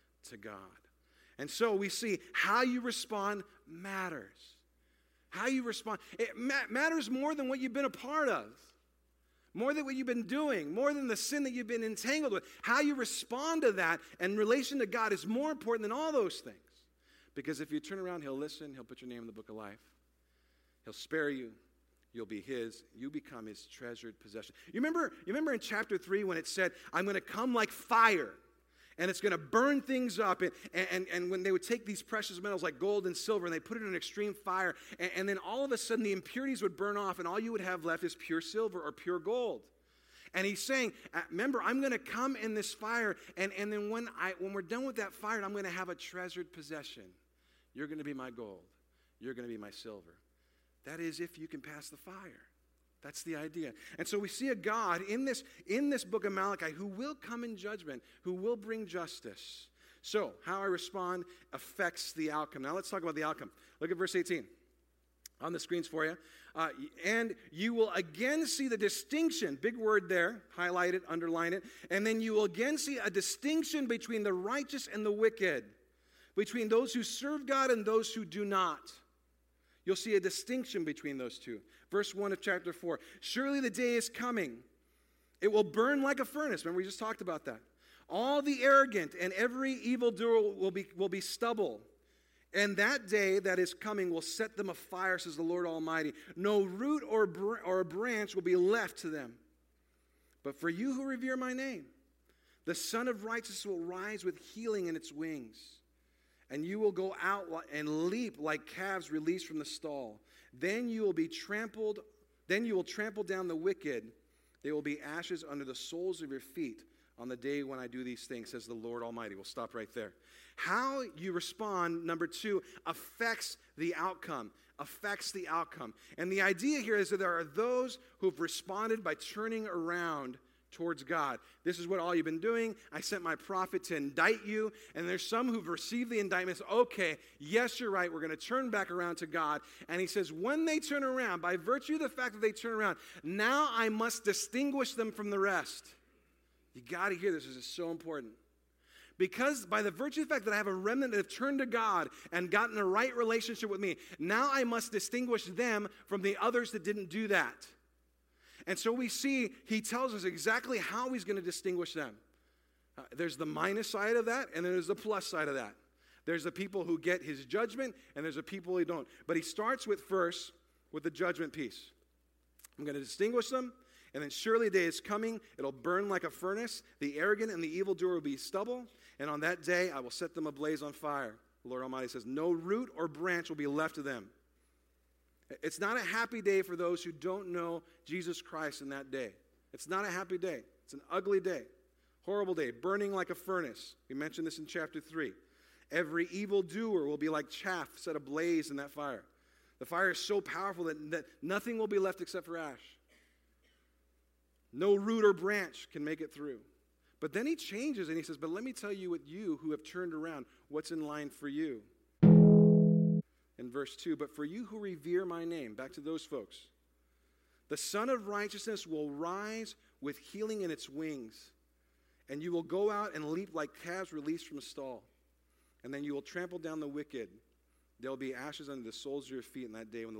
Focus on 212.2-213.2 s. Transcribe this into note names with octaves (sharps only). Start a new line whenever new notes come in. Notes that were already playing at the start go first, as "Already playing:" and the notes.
E3 G#3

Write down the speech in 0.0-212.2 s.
to God. And so we see how you respond matters. How you respond, it ma- matters more than what you've been a part of, more than what you've been doing, more than the sin that you've been entangled with. How you respond to that in relation to God is more important than all those things. Because if you turn around, He'll listen, He'll put your name in the book of life, He'll spare you, You'll be his. You become his treasured possession. You remember, you remember in chapter 3 when it said, I'm going to come like fire and it's going to burn things up. And, and, and when they would take these precious metals like gold and silver and they put it in an extreme fire, and, and then all of a sudden the impurities would burn off, and all you would have left is pure silver or pure gold. And he's saying, uh, remember, I'm going to come in this fire, and, and then when, I, when we're done with that fire, I'm going to have a treasured possession. You're going to be my gold. You're going to be my silver. That is, if you can pass the fire. That's the idea. And so we see a God in this, in this book of Malachi who will come in judgment, who will bring justice. So, how I respond affects the outcome. Now, let's talk about the outcome. Look at verse 18 on the screens for you. Uh, and you will again see the distinction, big word there, highlight it, underline it. And then you will again see a distinction between the righteous and the wicked, between those who serve God and those who do not. You'll see a distinction between those two. Verse 1 of chapter 4 Surely the day is coming. It will burn like a furnace. Remember, we just talked about that. All the arrogant and every evildoer will be, will be stubble. And that day that is coming will set them afire, says the Lord Almighty. No root or, br- or branch will be left to them. But for you who revere my name, the Sun of Righteousness will rise with healing in its wings. And you will go out and leap like calves released from the stall. Then you will be trampled, then you will trample down the wicked. They will be ashes under the soles of your feet on the day when I do these things, says the Lord Almighty. We'll stop right there. How you respond, number two, affects the outcome. Affects the outcome. And the idea here is that there are those who've responded by turning around towards God. This is what all you've been doing. I sent my prophet to indict you. And there's some who've received the indictments. Okay, yes, you're right. We're going to turn back around to God. And he says, when they turn around, by virtue of the fact that they turn around, now I must distinguish them from the rest. You got to hear this. This is so important. Because by the virtue of the fact that I have a remnant that have turned to God and gotten a right relationship with me, now I must distinguish them from the others that didn't do that. And so we see he tells us exactly how he's going to distinguish them. Uh, there's the minus side of that, and then there's the plus side of that. There's the people who get his judgment, and there's the people who don't. But he starts with first with the judgment piece. I'm going to distinguish them and then surely day is coming, it'll burn like a furnace. The arrogant and the evildoer will be stubble, and on that day I will set them ablaze on fire. The Lord Almighty says, No root or branch will be left to them. It's not a happy day for those who don't know Jesus Christ in that day. It's not a happy day. It's an ugly day, horrible day, burning like a furnace. We mentioned this in chapter 3. Every evildoer will be like chaff set ablaze in that fire. The fire is so powerful that, that nothing will be left except for ash. No root or branch can make it through. But then he changes and he says, But let me tell you what you who have turned around, what's in line for you.